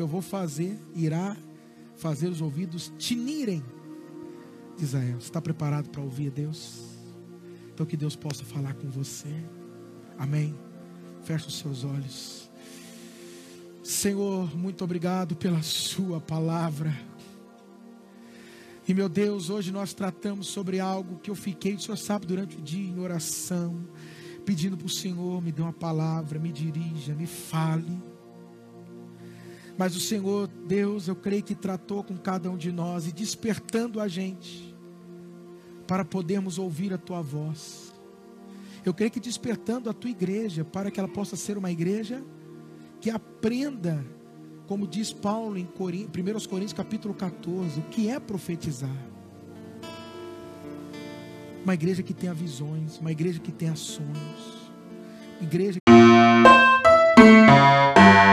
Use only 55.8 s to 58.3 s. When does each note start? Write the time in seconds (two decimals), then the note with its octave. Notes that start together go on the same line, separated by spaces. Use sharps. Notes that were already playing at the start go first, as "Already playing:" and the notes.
55.87 A#2
56.45 C5
56.85 E5
57.17 A3
57.48 C#3
57.96 G2